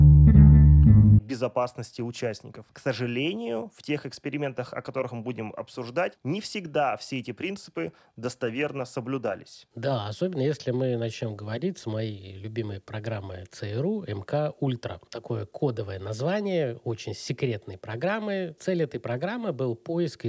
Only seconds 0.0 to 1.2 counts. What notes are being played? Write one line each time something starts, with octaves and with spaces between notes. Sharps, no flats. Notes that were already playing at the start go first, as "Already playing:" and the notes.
Already playing: D2 D3
A3
D2 D3 G#3
A3
G#1 G#2 A3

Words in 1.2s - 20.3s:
безопасности участников. К сожалению, в тех экспериментах, о которых мы будем обсуждать, не всегда все эти принципы достоверно соблюдались. Да, особенно если мы начнем говорить с моей любимой программы ЦРУ МК Ультра. Такое кодовое название очень секретной программы. Цель этой программы был поиск и